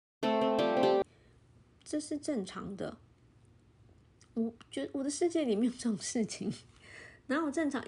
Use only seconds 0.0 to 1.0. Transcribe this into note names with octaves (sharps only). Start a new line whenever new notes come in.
A3 C4 A4
C4
F3 G3 G4
C4
G4